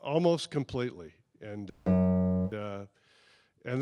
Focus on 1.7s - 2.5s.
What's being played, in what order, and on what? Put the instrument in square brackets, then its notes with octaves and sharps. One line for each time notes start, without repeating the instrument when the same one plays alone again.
[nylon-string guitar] F#2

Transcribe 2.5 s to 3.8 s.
uh, and